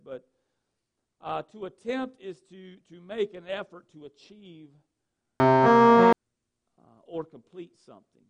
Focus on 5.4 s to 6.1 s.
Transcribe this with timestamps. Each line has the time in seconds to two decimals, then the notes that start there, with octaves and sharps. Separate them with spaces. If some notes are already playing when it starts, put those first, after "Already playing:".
Already playing: C3
5.64 A#3
5.98 F#3